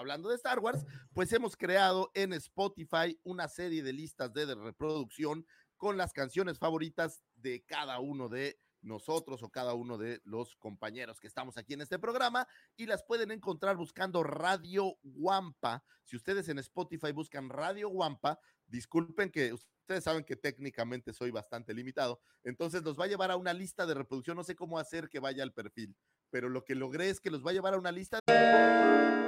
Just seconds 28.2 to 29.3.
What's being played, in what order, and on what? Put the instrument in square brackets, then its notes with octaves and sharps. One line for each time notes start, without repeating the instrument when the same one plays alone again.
[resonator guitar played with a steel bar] A#3 [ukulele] G4 D5 D#5
[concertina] E4 F5 [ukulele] A4 D5
[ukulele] D4 G#4 F#5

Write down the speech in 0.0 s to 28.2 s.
Hablando de Star Wars, pues hemos creado en Spotify una serie de listas de reproducción con las canciones favoritas de cada uno de nosotros o cada uno de los compañeros que estamos aquí en este programa y las pueden encontrar buscando Radio Guampa. Si ustedes en Spotify buscan Radio Guampa, disculpen que ustedes saben que técnicamente soy bastante limitado, entonces los va a llevar a una lista de reproducción, no sé cómo hacer que vaya al perfil, pero lo que logré es que los va a llevar a una lista